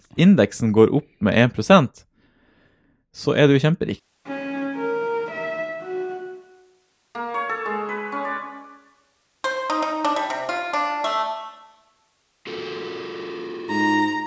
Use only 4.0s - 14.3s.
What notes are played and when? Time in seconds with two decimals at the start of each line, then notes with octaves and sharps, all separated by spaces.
4.27 C#4
4.75 A#4
5.32 E5
5.82 F#4
7.15 A#3
7.34 C#5
7.49 A4
7.66 G#3
7.89 B4
8.12 C#4
8.25 D5
9.44 C5
9.70 D#4
9.82 D#4
10.05 D4
10.16 G3
10.30 C3
10.49 F4
10.73 D4
11.04 A3
12.47 F4 F#4 A4
13.69 G#2 A#5